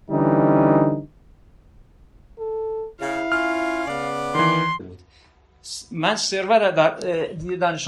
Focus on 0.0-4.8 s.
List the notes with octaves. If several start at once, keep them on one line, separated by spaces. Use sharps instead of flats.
D3 E3 G3 C#4 D#4
A4
C#3 E4 F5
C#4 F4 F6
C#3 B3 D5
D#3 E3 C6